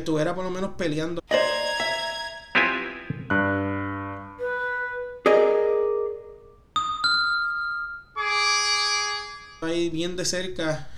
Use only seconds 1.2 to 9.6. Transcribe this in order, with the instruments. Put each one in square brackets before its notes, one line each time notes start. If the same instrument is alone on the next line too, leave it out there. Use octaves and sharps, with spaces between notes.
[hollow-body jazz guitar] C5 D5 D#5 [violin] A#5 G#6
[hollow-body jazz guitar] E5
[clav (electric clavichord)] B3 C4 E4 F4 G4 G#5
[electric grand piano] G2 F#6
[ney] B4
[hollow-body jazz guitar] G#4 A#4 D5 D#5
[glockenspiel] D#6
F6
[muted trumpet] G#4 [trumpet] D6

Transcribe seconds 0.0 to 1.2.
estuviera por lo menos peleando